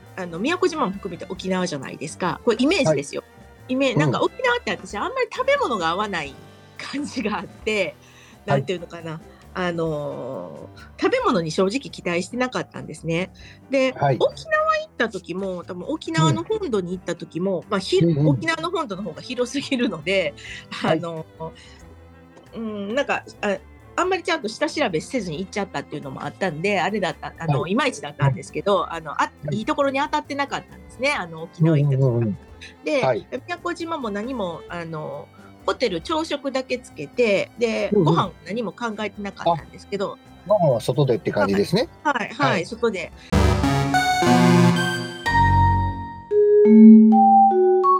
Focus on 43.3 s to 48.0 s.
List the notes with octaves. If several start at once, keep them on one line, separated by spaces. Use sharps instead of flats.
D2 G2
C#3
F#5
B2 F3
G6
F#1 A#5
G#4
A3
G5
F#4
C#6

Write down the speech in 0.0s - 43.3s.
あ、あの、宮古島も含めて沖縄じゃないですか。これイメージですよ。イメージ、なんか沖縄って私、あんまり食べ物が合わない感じがあって、はい。なんていうのかな。あのー食べ物に正直期待してなかったんですね。で、はい。沖縄行った時も、多分沖縄の本土に行った時も、まあ、ひうんうん。沖縄の本土の方が広すぎるので、はい。あの、うん、なんか、ああんまりちゃんと下調べせずに行っちゃったっていうのもあったんで、あれだった、あの、、はい。まいちだったんですけど、あの、あ、い。いいところに当たってなかったんですね、あの、沖縄行った時うんうんうん。で、はい。宮古島も何も、あの、ホテル朝食だけつけて、で、ご飯何も考えてなかったんですけど、ご飯は外でって感じですね。はい、はい、はい。外で。